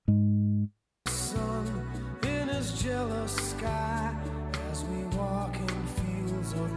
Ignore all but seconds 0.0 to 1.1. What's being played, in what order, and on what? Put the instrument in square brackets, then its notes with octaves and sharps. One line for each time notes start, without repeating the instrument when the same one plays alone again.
[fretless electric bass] G#2 G#3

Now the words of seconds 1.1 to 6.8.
sun in his jealous sky as we walk in fields of